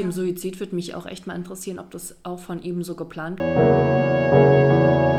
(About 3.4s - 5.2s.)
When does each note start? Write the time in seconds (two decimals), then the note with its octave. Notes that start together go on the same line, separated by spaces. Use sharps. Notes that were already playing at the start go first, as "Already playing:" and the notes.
Already playing: E2 C#5
3.56 C#3 F#3 A#3 E4
3.94 E2
4.32 C#3 F#3 A#3 E4
4.70 E2